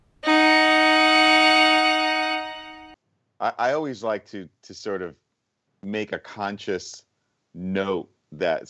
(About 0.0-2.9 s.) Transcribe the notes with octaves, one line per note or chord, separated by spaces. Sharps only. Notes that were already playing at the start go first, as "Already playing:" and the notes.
D#4 F#5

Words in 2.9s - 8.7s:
I, I always like to to sort of make a conscious note that